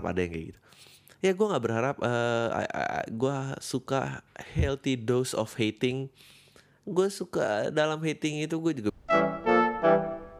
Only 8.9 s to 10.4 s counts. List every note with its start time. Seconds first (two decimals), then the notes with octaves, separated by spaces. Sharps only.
9.10 A2 E3 G3 C#4 E5
9.46 A#2 F3 A#3 A4
9.82 G2 E3 G3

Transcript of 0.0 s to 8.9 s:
ada yang kayak gitu. Ya gue nggak berharap eh gue suka healthy dose of hating gue suka dalam hating itu gue juga